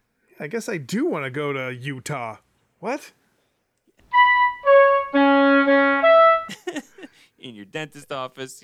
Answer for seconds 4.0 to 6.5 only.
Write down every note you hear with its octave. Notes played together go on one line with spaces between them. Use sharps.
B5
C#5
C#4
C#4
E5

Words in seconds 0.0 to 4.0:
I guess I do want to go to Utah. What?